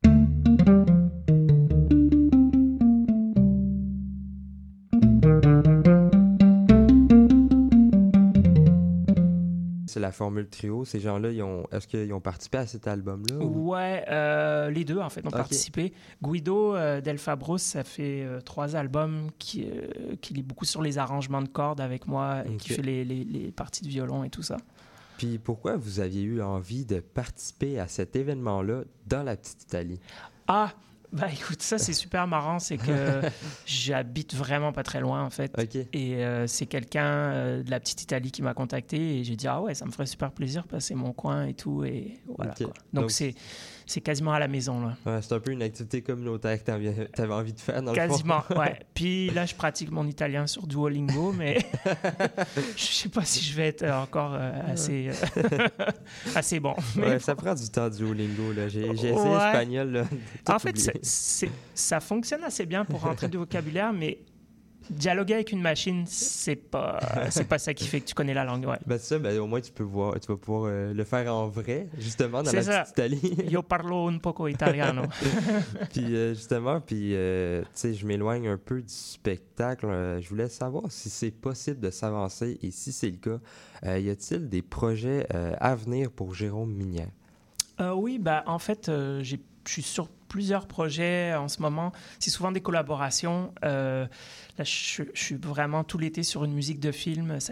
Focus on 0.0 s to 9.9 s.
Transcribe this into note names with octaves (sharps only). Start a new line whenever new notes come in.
D#2 D3 A3
A#3
F3
G3
F3
D#3
D3
D2 D3 D#3
D4
D4
C4
C4
A#3
A3
D2 C3 G3
A#3
C2 A#2 A3
D#3
D3
D#3
F3
G3
G3
C2 C3 A3
C4
A#3
C4
C4
A#3
G3
G3
F2 C3 G3
F3
D#3
F3
G3
F3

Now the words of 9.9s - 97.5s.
c'est la formule trio. Ces gens-là, ils ont, est-ce qu'ils ont participé à cet album-là? ou- Ouais, euh, les deux en fait ont participé. Guido euh, Del Fabro, ça fait euh, trois albums qui, qui lit beaucoup sur les arrangements de cordes avec moi et qui fait les, les- les parties de violon et tout ça. Puis pourquoi vous aviez eu envie de participer à cet événement-là dans la petite Italie? Ah, bah écoute, ça c'est super marrant, c'est que j'habite vraiment pas très loin en fait. Et euh, c'est quelqu'un euh, de la petite Italie qui m'a contacté et j'ai dit ah ouais, ça me ferait super plaisir passer mon coin et tout et voilà. Quoi. Donc- c'est c'est quasiment à la maison là. Ouais, c'est un peu une activité communautaire que t'avais avais envie de faire dans Quasiment, le fond. ouais. Puis là, je pratique mon italien sur Duolingo, mais je sais pas si je vais être encore euh, assez, euh, assez bon. Ça prend du temps du Duolingo. là. J'ai j'ai essayé Ouais. là. Tout en fait, c'est- ça fonctionne assez bien pour rentrer du vocabulaire, mais dialoguer avec une machine, c'est pas, c'est pas ça qui fait que tu connais la langue. Ouais. Ben, c'est ça, ben, au moins tu peux voir, tu vas pouvoir euh, le faire en vrai, justement, dans la ça. petite Italie. Yo parlo un poco italiano. puis euh, justement, puis euh, tu sais, je m'éloigne un peu du spectacle. Euh, je voulais savoir si c'est possible de s'avancer et si c'est le cas, euh, y a-t-il des projets euh, à venir pour Jérôme? Euh, oui, bah, en fait, euh, j'ai- je suis sur plusieurs projets en ce moment. C'est souvent des collaborations. Euh, là, je, je suis vraiment tout l'été sur une musique de film. Ça